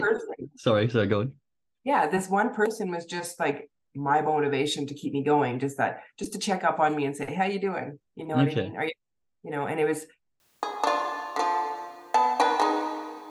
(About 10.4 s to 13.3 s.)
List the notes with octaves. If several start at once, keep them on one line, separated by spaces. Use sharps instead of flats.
G#4
D4 F4
D3 F3
B3 A5
D#3 B4 G5
G#3 D#4